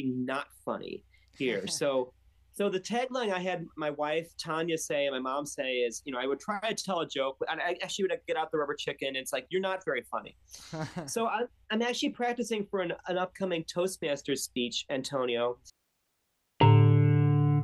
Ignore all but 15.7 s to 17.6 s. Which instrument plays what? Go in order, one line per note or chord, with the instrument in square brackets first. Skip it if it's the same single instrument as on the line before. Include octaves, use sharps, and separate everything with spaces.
[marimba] A2 [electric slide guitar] D3